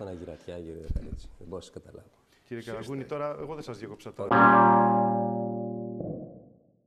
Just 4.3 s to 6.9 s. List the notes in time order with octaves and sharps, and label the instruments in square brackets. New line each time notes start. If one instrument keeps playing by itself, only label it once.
[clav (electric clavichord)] A#2 G3 C#4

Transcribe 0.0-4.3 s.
τα περήφανα γυρατιά, κύριε Χαρίτση. Δεν μπορώ να σας καταλάβω. Κύριε Καραγκούνη, τώρα εγώ δεν σας διέκοψα τώρα.